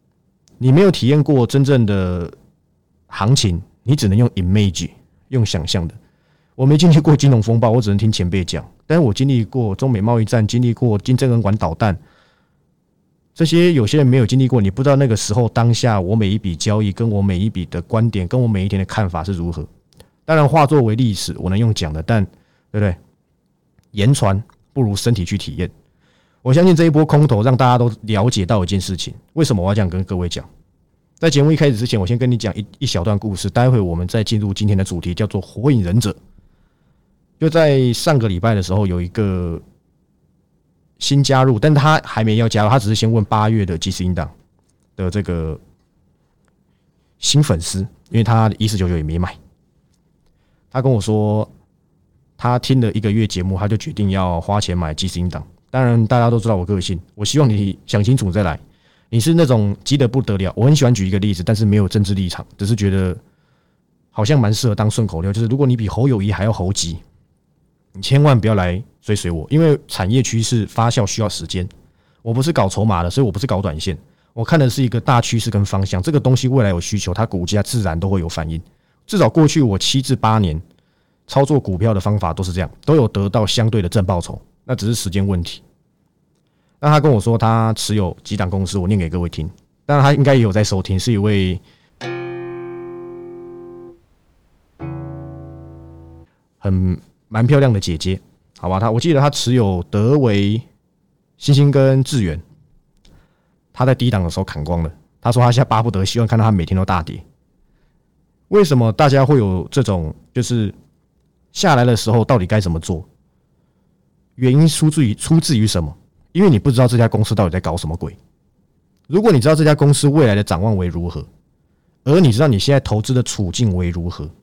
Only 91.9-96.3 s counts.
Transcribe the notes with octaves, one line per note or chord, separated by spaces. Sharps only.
C3 F3
E2 C#3 E4 C#7 D#7